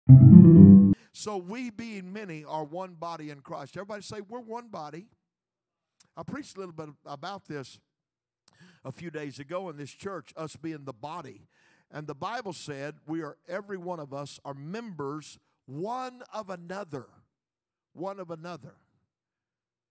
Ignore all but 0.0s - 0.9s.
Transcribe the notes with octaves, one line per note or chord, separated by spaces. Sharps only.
C3
G#2
F3
E3
G2